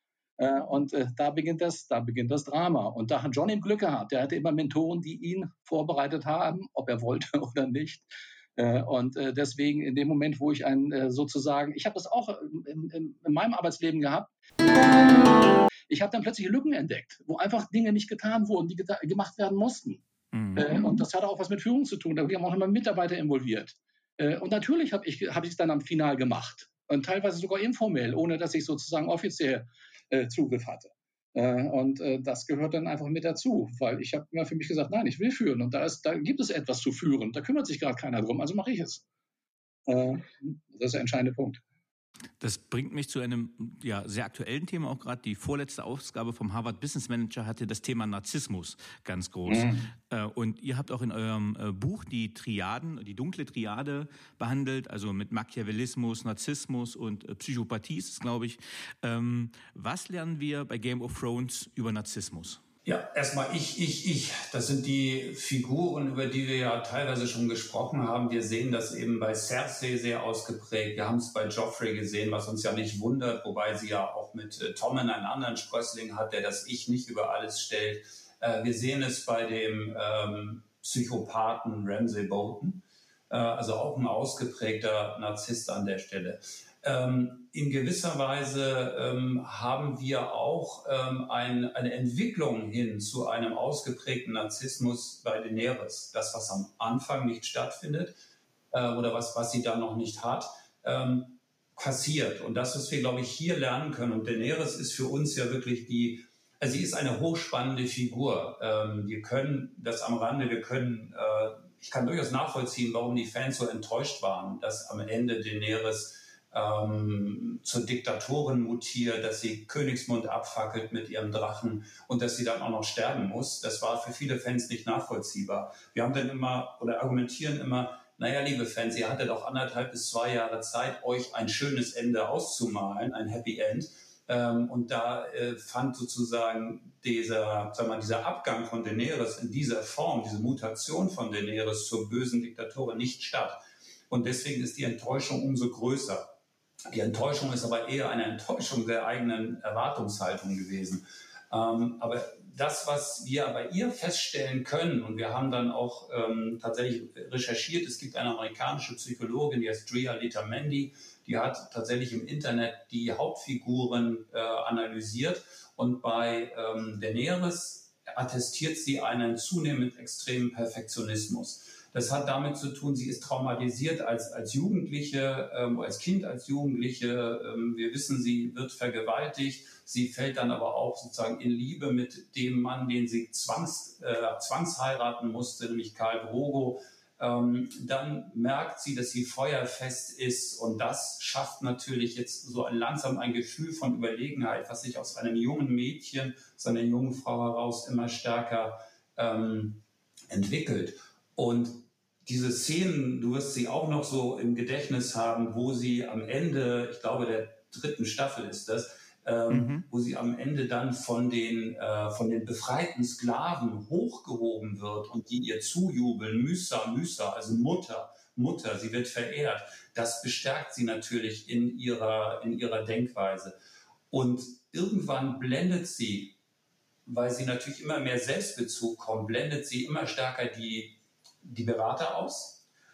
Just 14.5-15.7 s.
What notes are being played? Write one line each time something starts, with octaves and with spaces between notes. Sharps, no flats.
E4
D4
C4
D4
C4
B3
A3
G3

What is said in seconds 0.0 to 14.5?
Äh, und äh, da beginnt das, da beginnt das Drama. Und da hat John eben Glück gehabt. Der hatte immer Mentoren, die ihn vorbereitet haben, ob er wollte oder nicht. Äh, und äh, deswegen in dem Moment, wo ich ein äh, sozusagen, ich habe das auch in, in, in, meinem Arbeitsleben gehabt,